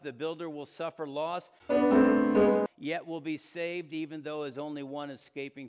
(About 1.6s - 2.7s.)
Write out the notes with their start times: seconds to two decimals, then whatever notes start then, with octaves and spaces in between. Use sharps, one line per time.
1.69 B3 D4
1.91 A3 C4
2.35 G#3 B3